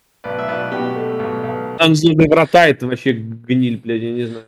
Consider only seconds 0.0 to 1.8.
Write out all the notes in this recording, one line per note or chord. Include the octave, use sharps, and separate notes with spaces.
B1 B4 D5
E5
B1 B4 D5
B2 G4
A3
B1
B1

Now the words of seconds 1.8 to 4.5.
Там Звездные врата, это вообще гниль, блядь, я не знаю.